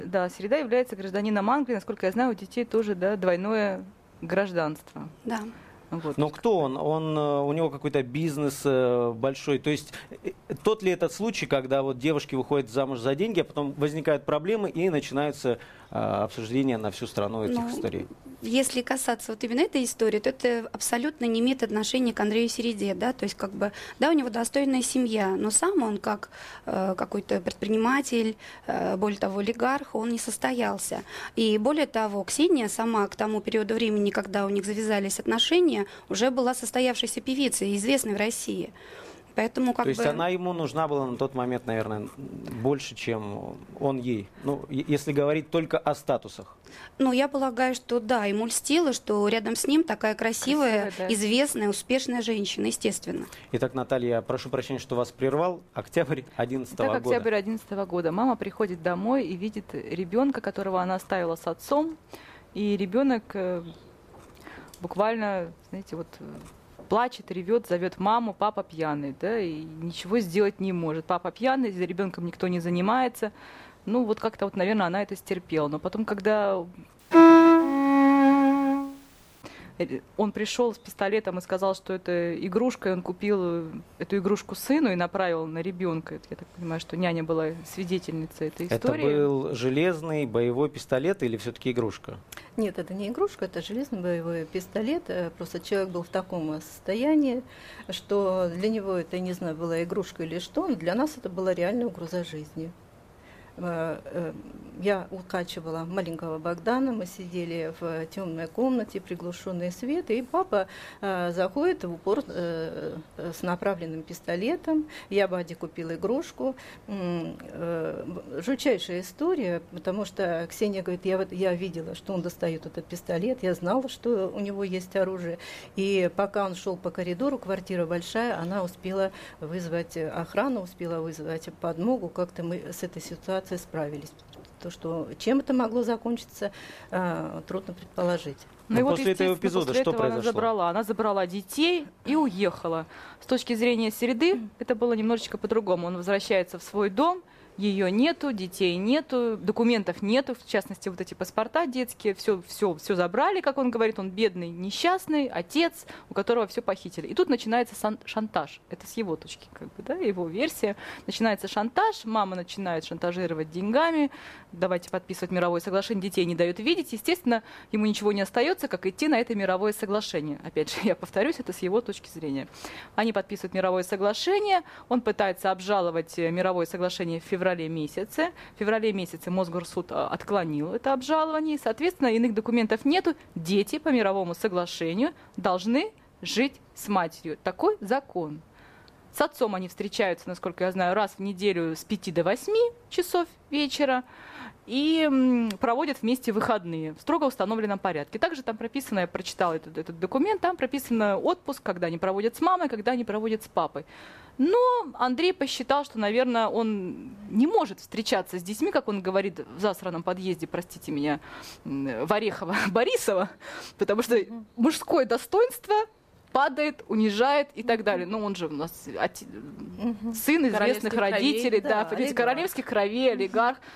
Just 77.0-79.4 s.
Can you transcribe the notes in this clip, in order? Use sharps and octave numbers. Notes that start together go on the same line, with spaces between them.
E4
C#4